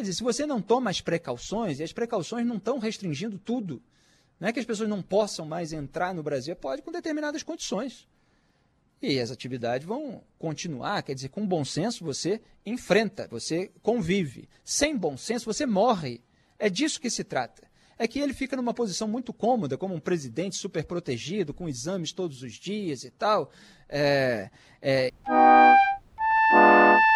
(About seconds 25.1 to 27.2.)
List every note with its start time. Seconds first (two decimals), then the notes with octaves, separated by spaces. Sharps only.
25.27 B3 D#4 F#4 G5
26.19 A5
26.50 G#3 B3 D4 F4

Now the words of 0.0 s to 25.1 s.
dizer, se você não toma as precauções, e as precauções não estão restringindo tudo, não é que as pessoas não possam mais entrar no Brasil, pode com determinadas condições. E as atividades vão continuar, quer dizer, com bom senso você enfrenta, você convive. Sem bom senso você morre. É disso que se trata é que ele fica numa posição muito cômoda, como um presidente super protegido, com exames todos os dias e tal, é, é,